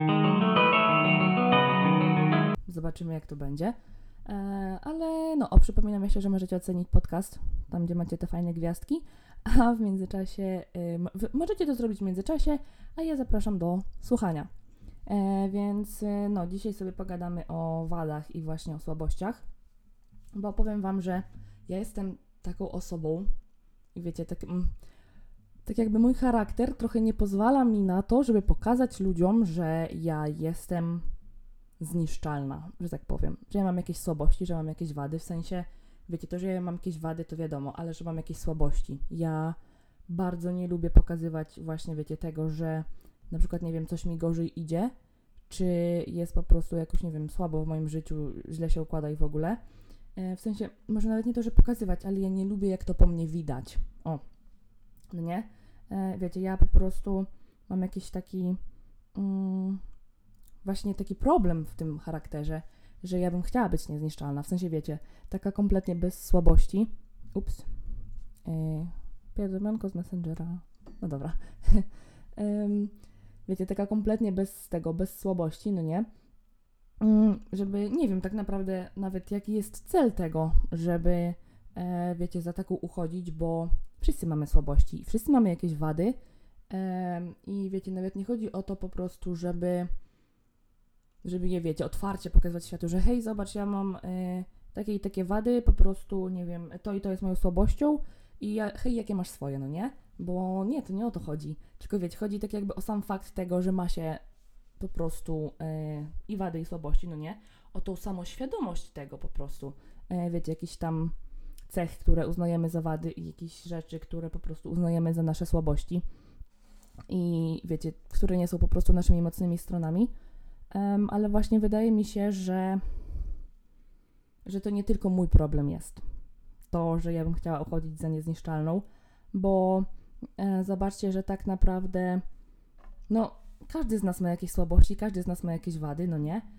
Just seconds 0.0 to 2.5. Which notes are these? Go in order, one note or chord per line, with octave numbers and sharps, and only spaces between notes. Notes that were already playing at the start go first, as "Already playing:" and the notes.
Already playing: D#3
G#3
F#3
A3
E3 B4 D#5
A3 C#5 E5
D#3
F#3
F#3
B3
C#3 B4 D#5
F#3
D#3
F#3
D#3
G#3 E4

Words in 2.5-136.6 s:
zobaczymy, jak to będzie. E, ale no, o, przypominam jeszcze, że możecie ocenić podcast, tam gdzie macie te fajne gwiazdki, a w międzyczasie, możecie to zrobić w międzyczasie, a ja zapraszam do słuchania. E, więc y, no, dzisiaj sobie pogadamy o wadach i właśnie o słabościach, bo powiem Wam, że ja jestem taką osobą i wiecie, tak, tak jakby mój charakter trochę nie pozwala mi na to, żeby pokazać ludziom, że ja jestem zniszczalna, że tak powiem, że ja mam jakieś słabości, że mam jakieś wady, w sensie, wiecie, to, że ja mam jakieś wady, to wiadomo, ale że mam jakieś słabości. Ja bardzo nie lubię pokazywać właśnie, wiecie, tego, że na przykład, nie wiem, coś mi gorzej idzie, czy jest po prostu jakoś, nie wiem, słabo w moim życiu, źle się układa i w ogóle. E, w sensie, może nawet nie to, że pokazywać, ale ja nie lubię, jak to po mnie widać. O, no nie? E, wiecie, ja po prostu mam jakiś taki, mm, właśnie taki problem w tym charakterze, że ja bym chciała być niezniszczalna. W sensie, wiecie, taka kompletnie bez słabości. Ups. Yy, z Messengera. No dobra. wiecie, taka kompletnie bez tego, bez słabości, no nie? Mm, żeby, nie wiem tak naprawdę nawet jaki jest cel tego, żeby, e, wiecie, za taką uchodzić, bo wszyscy mamy słabości, wszyscy mamy jakieś wady i wiecie, nawet nie chodzi o to po prostu, żeby, żeby je, wiecie, otwarcie pokazywać światu, że hej, zobacz, ja mam e, takie i takie wady, po prostu, nie wiem, to i to jest moją słabością i ja, hej, jakie masz swoje, no nie? Bo nie, to nie o to chodzi. Tylko wiecie, chodzi tak jakby o sam fakt tego, że ma się po prostu e, i wady, i słabości, no nie? O tą samoświadomość tego po prostu. E, wiecie, jakiś tam cech, które uznajemy za wady i jakieś rzeczy, które po prostu uznajemy za nasze słabości i wiecie, które nie są po prostu naszymi mocnymi stronami. Um, ale właśnie wydaje mi się, że, że to nie tylko mój problem jest. To, że ja bym chciała uchodzić za niezniszczalną, bo e, zobaczcie, że tak naprawdę, no, każdy z nas ma jakieś słabości, każdy z nas ma jakieś wady, no nie?